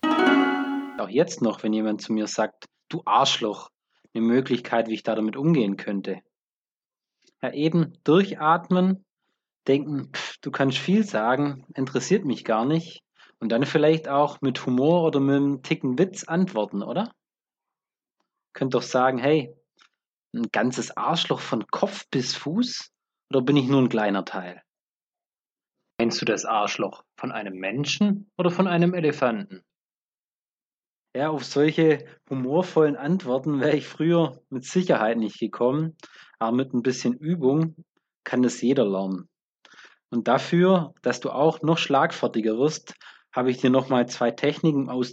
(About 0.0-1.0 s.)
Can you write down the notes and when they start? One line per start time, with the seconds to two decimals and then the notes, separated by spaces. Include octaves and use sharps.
0.03 D#4
0.11 E4
0.19 F#4
0.26 C#4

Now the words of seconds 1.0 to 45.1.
auch jetzt noch, wenn jemand zu mir sagt, du Arschloch, eine Möglichkeit, wie ich da damit umgehen könnte. Ja, eben durchatmen, denken, pff, du kannst viel sagen, interessiert mich gar nicht. Und dann vielleicht auch mit Humor oder mit einem Ticken Witz antworten, oder? Könnt doch sagen, hey, ein ganzes Arschloch von Kopf bis Fuß? Oder bin ich nur ein kleiner Teil? Meinst du das Arschloch von einem Menschen oder von einem Elefanten? Ja, auf solche humorvollen Antworten wäre ich früher mit Sicherheit nicht gekommen, aber mit ein bisschen Übung kann es jeder lernen. Und dafür, dass du auch noch schlagfertiger wirst, habe ich dir nochmal zwei Techniken aus